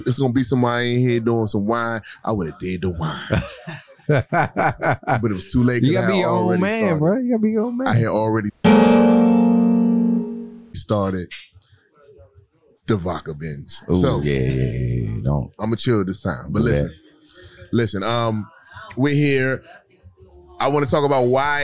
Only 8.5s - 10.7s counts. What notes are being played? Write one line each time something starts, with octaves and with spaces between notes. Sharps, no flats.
F#3 G#3 A#3 A4 C5 D5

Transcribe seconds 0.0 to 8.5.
it's gonna be somebody in here doing some wine, I would have did the wine. but it was too late. You gotta be your own man, started. bro. You gotta be your own man. I had already